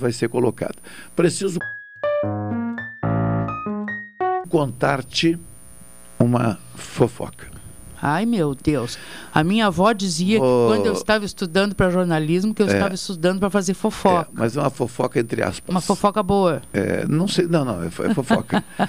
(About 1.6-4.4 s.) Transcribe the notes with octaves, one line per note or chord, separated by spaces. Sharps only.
G#6
D5
G#2
A#3
A6
A1
D#6
G#3
A#6
F#4